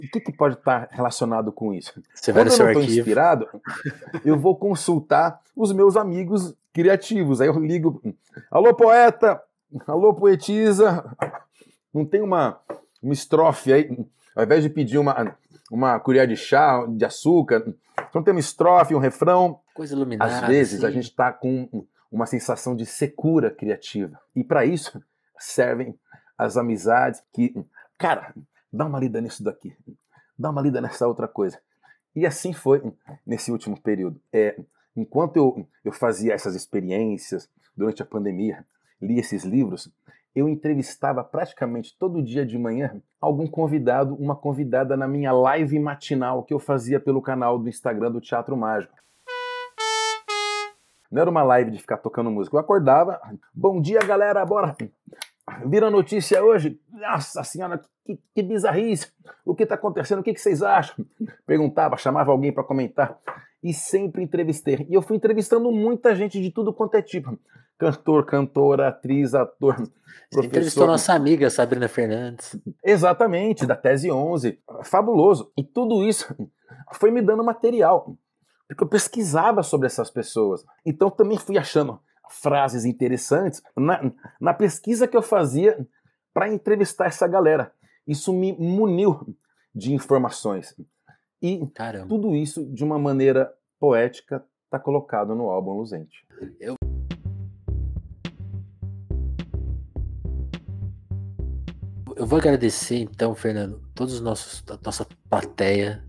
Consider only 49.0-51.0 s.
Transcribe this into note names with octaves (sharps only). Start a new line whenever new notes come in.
B4
A4
G#4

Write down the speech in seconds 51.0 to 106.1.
Não era uma live de ficar tocando música. Eu acordava, bom dia galera, bora! Vira notícia hoje? Nossa senhora, que, que bizarrice! O que está acontecendo? O que, que vocês acham? Perguntava, chamava alguém para comentar e sempre entrevistei. E eu fui entrevistando muita gente de tudo quanto é tipo. Cantor, cantora, atriz, ator, Você entrevistou nossa amiga Sabrina Fernandes. Exatamente, da Tese 11. Fabuloso. E tudo isso foi me dando material. Porque eu pesquisava sobre essas pessoas. Então também fui achando frases interessantes na, na pesquisa que eu fazia para entrevistar essa galera. Isso me muniu de informações. E Caramba. tudo isso de uma maneira poética está colocado no álbum Luzente. Eu... Eu vou agradecer então, Fernando, todos os nossos, a nossa plateia.